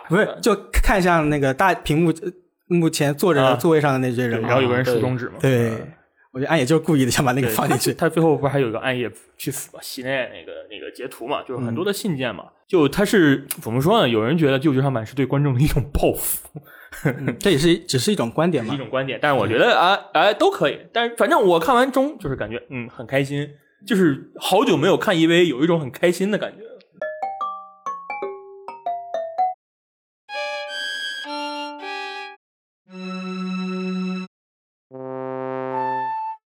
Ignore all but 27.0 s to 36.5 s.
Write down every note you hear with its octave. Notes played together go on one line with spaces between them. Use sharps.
D#5
G5
D6
C#6
G#5
G4
A#5
F5
E5
F#5
D5 G#5
G6 G#6
D4 F6
G4 G#5
F#3 E6
C3
A5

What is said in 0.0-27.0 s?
不是就看向那个大屏幕呃目前坐着座位上的那些人嘛，然后有个人竖中指嘛。对嗯，我觉得暗夜就是故意的想把那个放进去。他最后不是还有一个暗夜去死吧？系内那个那个截图嘛，就是很嗯多的信件嘛。就他是怎么说呢？有人觉得旧剧场版是对观众的一种报复，嗯这也是只是一种观点嘛一。种观点。但是我觉得啊哎都可以。但是反正我看完中就是感觉嗯很开心，就是好久没有看 EVA，有一种很开心的感觉。